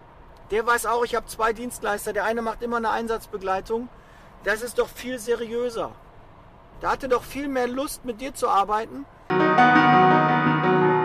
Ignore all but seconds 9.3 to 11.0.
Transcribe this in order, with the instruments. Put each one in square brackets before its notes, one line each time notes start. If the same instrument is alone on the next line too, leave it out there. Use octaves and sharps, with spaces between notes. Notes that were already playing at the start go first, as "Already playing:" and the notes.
Already playing: [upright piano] D#3 F#3 B3
D#4
B3 F#5
D#3
F#3
D#4
B3
D#3
F#3
B2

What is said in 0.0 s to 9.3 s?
Der weiß auch, ich habe zwei Dienstleister. Der eine macht immer eine Einsatzbegleitung. Das ist doch viel seriöser. Da hatte doch viel mehr Lust, mit dir zu arbeiten,